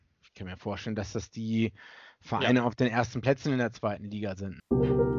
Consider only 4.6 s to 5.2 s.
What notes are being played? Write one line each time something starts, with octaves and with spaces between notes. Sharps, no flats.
C#2 B2 F#3 B3 G4
A#4
G4
A#4